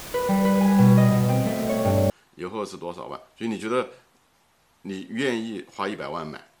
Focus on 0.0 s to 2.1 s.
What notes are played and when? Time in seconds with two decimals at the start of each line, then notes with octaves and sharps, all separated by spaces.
0.14 B4
0.28 G3
0.45 B4
0.61 G#5
0.78 B2
0.98 D#5
1.12 B2
1.29 C4
1.46 A3
1.69 C#5
1.85 G2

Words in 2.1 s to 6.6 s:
以后是多少万？所以你觉得你愿意花一百万买？